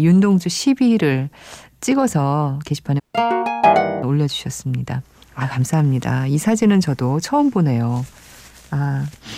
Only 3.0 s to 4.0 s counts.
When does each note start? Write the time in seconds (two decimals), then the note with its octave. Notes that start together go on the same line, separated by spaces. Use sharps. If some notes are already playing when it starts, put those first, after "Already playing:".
3.14 A#3 F5
3.31 F#4
3.46 G#5
3.64 G2 D#3 E3 G#5
3.76 F#5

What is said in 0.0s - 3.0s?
윤동주 시비를 찍어서 게시판에